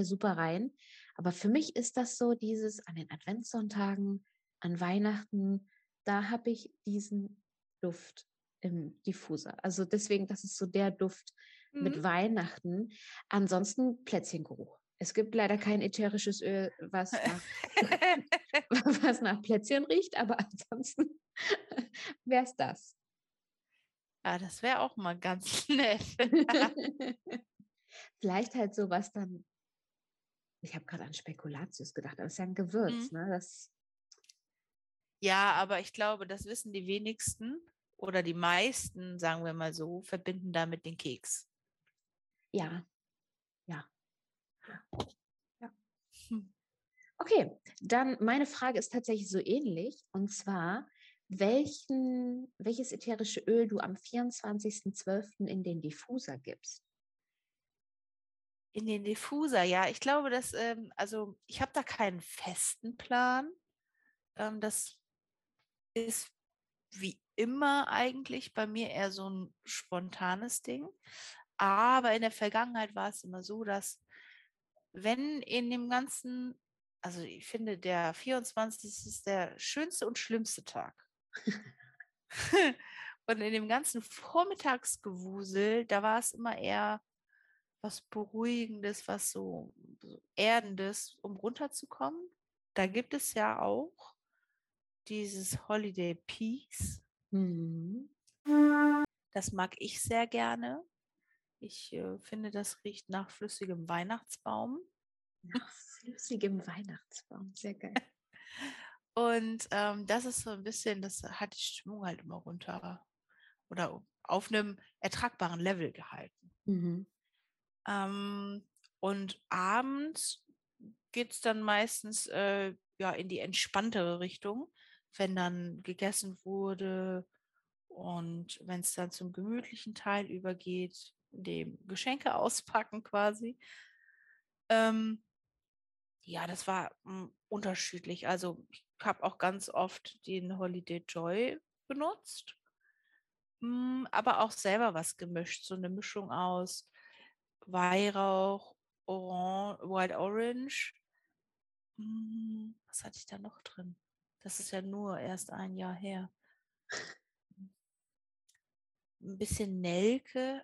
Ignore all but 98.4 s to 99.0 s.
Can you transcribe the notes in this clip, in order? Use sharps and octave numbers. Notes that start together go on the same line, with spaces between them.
D4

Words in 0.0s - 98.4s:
super rein. Aber für mich ist das so dieses an den Adventssonntagen, an Weihnachten, da habe ich diesen Duft im Diffuser. Also deswegen, das ist so der Duft mhm. mit Weihnachten. Ansonsten Plätzchengeruch. Es gibt leider kein ätherisches Öl, was nach, was nach Plätzchen riecht, aber ansonsten wäre es das. Ja, das wäre auch mal ganz nett. Vielleicht halt sowas dann. Ich habe gerade an Spekulatius gedacht, aber es ist ja ein Gewürz, mhm. ne? Das ja, aber ich glaube, das wissen die wenigsten oder die meisten, sagen wir mal so, verbinden damit den Keks. Ja, ja. ja. Hm. Okay, dann meine Frage ist tatsächlich so ähnlich. Und zwar, welchen, welches ätherische Öl du am 24.12. in den Diffuser gibst? In den Diffuser, ja. Ich glaube, dass, ähm, also ich habe da keinen festen Plan. Ähm, das ist wie immer eigentlich bei mir eher so ein spontanes Ding. Aber in der Vergangenheit war es immer so, dass wenn in dem ganzen, also ich finde, der 24. ist der schönste und schlimmste Tag. und in dem ganzen Vormittagsgewusel, da war es immer eher was Beruhigendes, was so, so Erdendes, um runterzukommen. Da gibt es ja auch dieses Holiday Peace. Mhm.